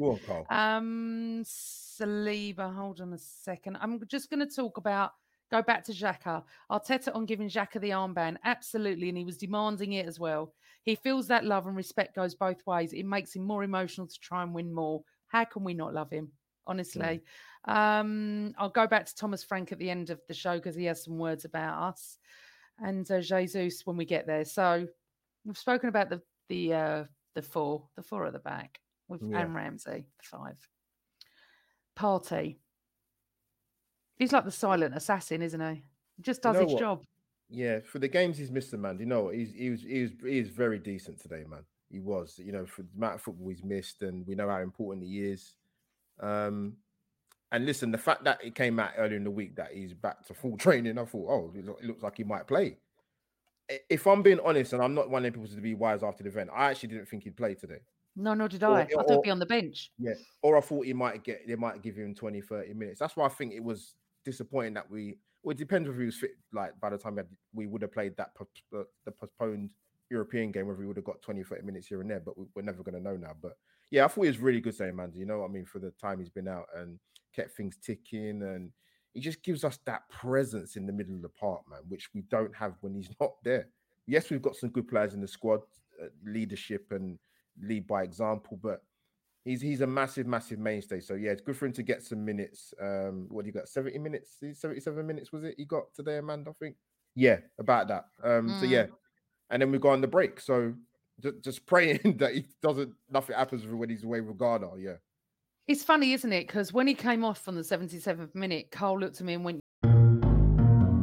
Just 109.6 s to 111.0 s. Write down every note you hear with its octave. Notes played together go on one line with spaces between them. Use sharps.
A#2
G#1
A#2
F#2